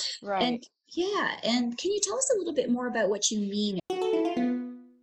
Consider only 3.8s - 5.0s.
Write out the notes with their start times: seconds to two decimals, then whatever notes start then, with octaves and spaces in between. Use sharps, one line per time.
3.90 F#4
4.02 A4
4.13 E4
4.25 F4
4.37 B3